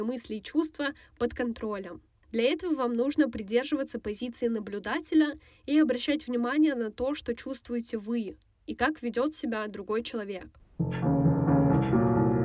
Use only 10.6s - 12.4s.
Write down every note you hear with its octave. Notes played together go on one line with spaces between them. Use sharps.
F1
D#2 C#3
F1
D#2 C#3
C2
A#2 F#3
C2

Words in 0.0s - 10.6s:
мысли и чувства под контролем. Для этого вам нужно придерживаться позиции наблюдателя и обращать внимание на то, что чувствуете вы, и как ведет себя другой человек.